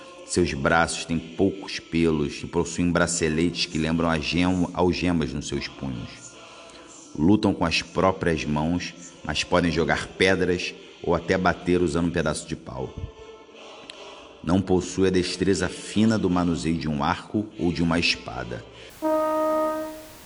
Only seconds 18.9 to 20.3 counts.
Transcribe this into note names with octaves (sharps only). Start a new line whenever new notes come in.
D#4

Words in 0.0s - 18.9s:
seus braços têm poucos pelos e possuem braceletes que lembram algemas nos seus punhos. Lutam com as próprias mãos, mas podem jogar pedras ou até bater usando um pedaço de pau. Não possui a destreza fina do manuseio de um arco ou de uma espada.